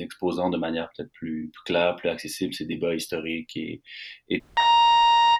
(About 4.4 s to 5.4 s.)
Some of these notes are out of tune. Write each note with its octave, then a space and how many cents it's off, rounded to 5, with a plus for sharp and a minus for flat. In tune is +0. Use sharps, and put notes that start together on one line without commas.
A#5 +5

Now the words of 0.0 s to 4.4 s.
exposant de manière peut-être plus, plus, claire, plus accessible ces débats historiques et, et